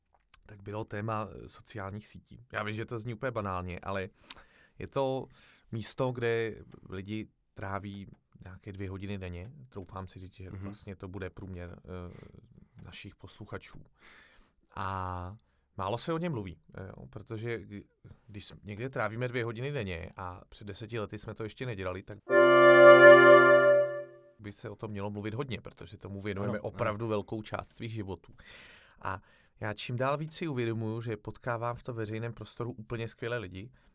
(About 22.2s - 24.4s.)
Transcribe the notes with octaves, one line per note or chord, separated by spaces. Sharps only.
C3 F4 D5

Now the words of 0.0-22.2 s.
tak bylo téma eh, sociálních sítí. Já vím, že to zní úplně banálně, ale je to místo, kde lidi tráví nějaké dvě hodiny denně. Troufám si říct, že mm-hmm. vlastně to bude průměr uh, našich posluchačů. A málo se o něm mluví, jo, protože když někde trávíme dvě hodiny denně a před deseti lety jsme to ještě nedělali, tak